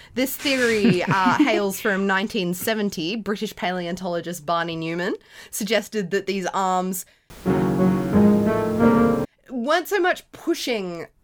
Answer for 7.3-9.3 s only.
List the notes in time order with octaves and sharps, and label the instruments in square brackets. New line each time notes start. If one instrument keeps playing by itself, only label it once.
[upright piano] D#2 C#3 E3 [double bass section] F#3
[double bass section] F#3
[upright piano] A1 G#2 F3 A#3 D#4 [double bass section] G#3
[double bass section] A3
[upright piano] E1 D#2 D3 G3 C4 [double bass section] A#3